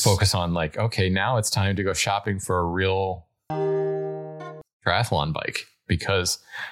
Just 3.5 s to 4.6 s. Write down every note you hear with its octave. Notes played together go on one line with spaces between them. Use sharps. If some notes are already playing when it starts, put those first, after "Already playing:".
Already playing: D#3 G4
F4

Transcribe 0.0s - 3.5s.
focus on like, okay, now it's time to go shopping for a real